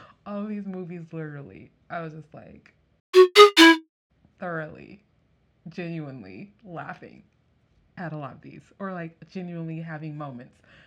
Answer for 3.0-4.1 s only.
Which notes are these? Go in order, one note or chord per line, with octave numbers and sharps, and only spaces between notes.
F#4
G#4
E4